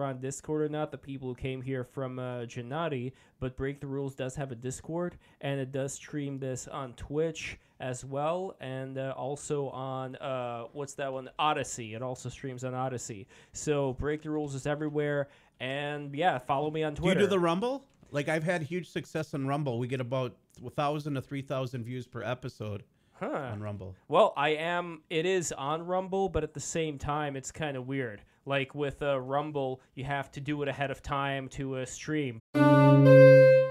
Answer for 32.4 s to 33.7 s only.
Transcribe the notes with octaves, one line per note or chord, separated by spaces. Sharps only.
C#3 D4
C5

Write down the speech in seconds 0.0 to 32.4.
on Discord or not, the people who came here from uh, Gennady, but Break the Rules does have a Discord, and it does stream this on Twitch as well, and uh, also on, uh, what's that one? Odysee. It also streams on Odysee. So Break the Rules is everywhere, and yeah, follow me on do Twitter. you do the Rumble? Like I've had huge success on Rumble. We get about a thousand to three thousand views per episode Huh. on Rumble. Well, I am. It is on Rumble, but at the same time, it's kind of weird. Like with uh, Rumble, you have to do it ahead of time to uh, stream,